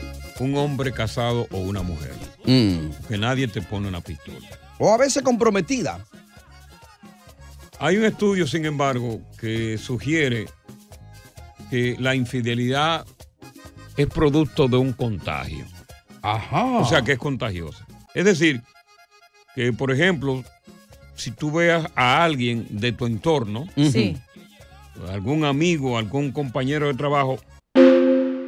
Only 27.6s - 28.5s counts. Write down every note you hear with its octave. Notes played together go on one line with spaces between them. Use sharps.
C4 F4 C5